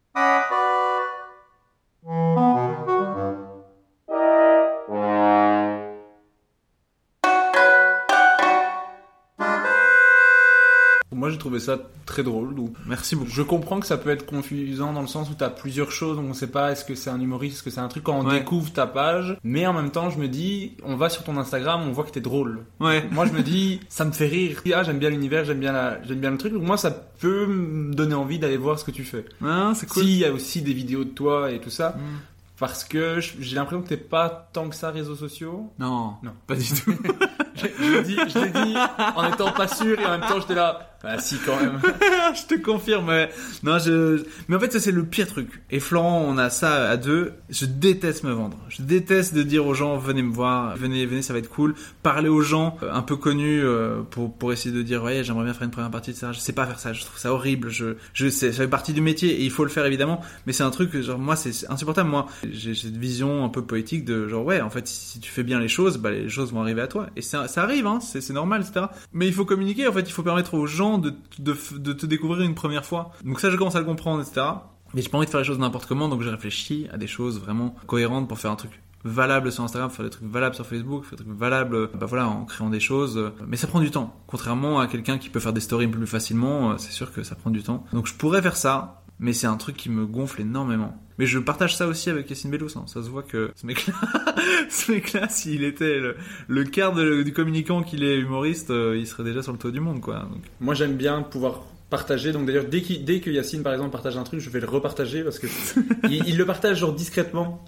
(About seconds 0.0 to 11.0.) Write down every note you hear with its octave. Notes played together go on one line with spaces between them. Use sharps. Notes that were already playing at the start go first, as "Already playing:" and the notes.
C#4 D#5 F#5 B5 D6 D#6
F#4 B4 D5
E3
B3
B2
D#3
F#4
G3
G2
E4 G4 A#4 D5 D#5
G#2
F#4
F#3 B4
G4 F#5
G3 F#4
G3 G#3 D4 F4
B4 C5